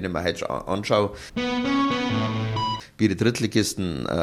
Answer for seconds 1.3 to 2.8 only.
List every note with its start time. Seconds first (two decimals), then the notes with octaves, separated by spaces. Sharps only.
1.37 B3
1.65 C#4
1.91 B3
2.10 A2
2.27 A2
2.56 B5